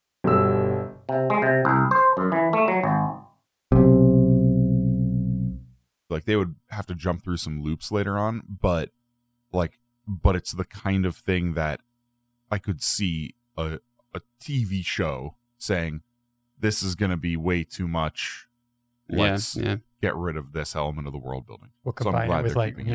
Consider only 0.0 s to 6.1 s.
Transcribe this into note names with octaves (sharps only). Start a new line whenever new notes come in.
G1 B2 G3 E6
C3
G#3
C3
C2
C5
F#2
E3
A3
F#3
G#1
B1 C3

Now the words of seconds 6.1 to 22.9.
Like they would have to jump through some loops later on. But like, but it's the kind of thing that I could see a a TV show saying, "This is going to be way too much. Let's yeah, yeah. Get rid of this element of the world building." We'll So I'm combine glad it with like keeping you it.